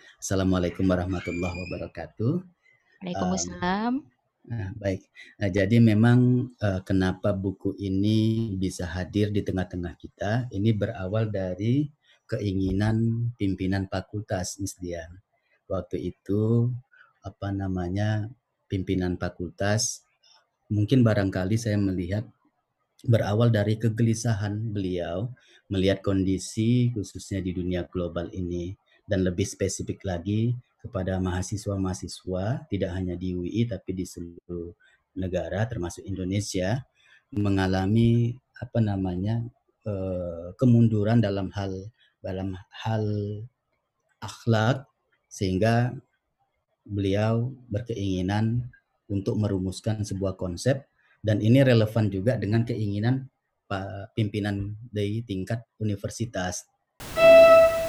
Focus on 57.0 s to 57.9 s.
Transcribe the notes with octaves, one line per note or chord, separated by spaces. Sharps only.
E5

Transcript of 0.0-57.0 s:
Assalamualaikum warahmatullahi wabarakatuh. Waalaikumsalam. Um, Nah, baik. Nah, jadi memang uh, kenapa buku ini bisa hadir di tengah-tengah kita? Ini berawal dari keinginan pimpinan fakultas, Miss Dian waktu itu apa namanya pimpinan fakultas mungkin barangkali saya melihat berawal dari kegelisahan beliau melihat kondisi khususnya di dunia global ini. Dan lebih spesifik lagi kepada mahasiswa-mahasiswa tidak hanya di UI tapi di seluruh negara termasuk Indonesia mengalami apa namanya eh, kemunduran dalam hal dalam hal akhlak sehingga beliau berkeinginan untuk merumuskan sebuah konsep dan ini relevan juga dengan keinginan Pak pimpinan dari tingkat universitas.